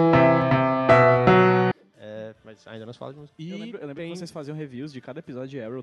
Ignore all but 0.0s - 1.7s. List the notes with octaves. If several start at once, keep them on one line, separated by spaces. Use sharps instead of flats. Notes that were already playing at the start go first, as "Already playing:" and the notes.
Already playing: E3
C3 E5
C3
B2 E5
F#3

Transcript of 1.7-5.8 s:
É, mas ainda não se fala de música. E eu lembro, eu lembro tem- que vocês faziam reviews de cada episódio de Arrow